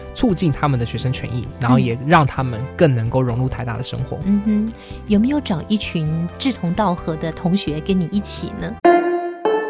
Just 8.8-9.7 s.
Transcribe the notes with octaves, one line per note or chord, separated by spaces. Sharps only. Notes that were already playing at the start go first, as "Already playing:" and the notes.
F4
A4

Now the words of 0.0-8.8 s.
促进他们的学生权益，然后也让他们更能够融入台大的生活。嗯哼，有没有找一群志同道合的同学跟你一起呢？